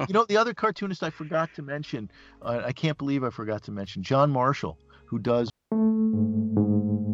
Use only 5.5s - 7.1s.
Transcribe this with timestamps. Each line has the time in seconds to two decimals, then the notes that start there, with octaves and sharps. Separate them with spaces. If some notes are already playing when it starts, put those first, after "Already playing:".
5.72 A3
6.13 G#2
6.57 G#2